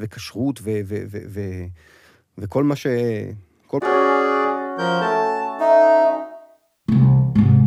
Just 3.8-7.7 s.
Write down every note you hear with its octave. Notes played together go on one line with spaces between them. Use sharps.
C#4 F#4 G#4 D5
F3 A#4 G6
A3 A5
D#4 E5
C2 E3
G#2 C3